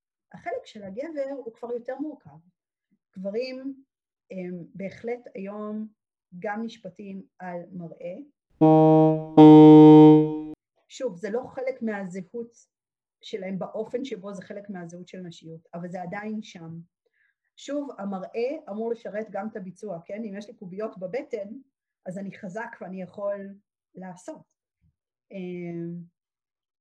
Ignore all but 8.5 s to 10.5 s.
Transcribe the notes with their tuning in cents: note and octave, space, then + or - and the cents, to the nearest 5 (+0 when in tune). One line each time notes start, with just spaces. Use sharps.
D#3 +20
D#3 -25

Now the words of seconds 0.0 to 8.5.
החלק של הגבר הוא כבר יותר מורכב. גברים הם בהחלט היום גם נשפטים על מראה.